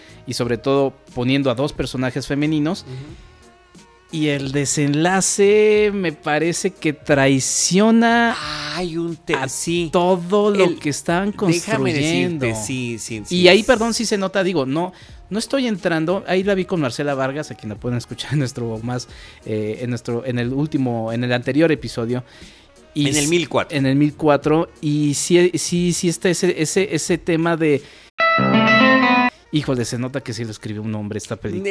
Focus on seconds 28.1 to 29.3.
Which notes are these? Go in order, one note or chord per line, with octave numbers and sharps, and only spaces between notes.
E5
C2
A3
E5
C4
B3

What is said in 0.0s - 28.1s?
y sobre todo poniendo a dos personajes femeninos. Y el desenlace me parece que traiciona Hay un a sí. todo lo El- que estaban Déjame construyendo. decirte, sí, sí, sí. Y ahí, perdón, sí se nota, digo, no, no estoy entrando. Ahí la vi con Marcela Vargas, a quien la pueden escuchar en nuestro más, eh, en nuestro, en el último, en el anterior episodio. Y En el s- 1004. En el 1004. Y sí, sí, sí está ese, ese, ese tema de.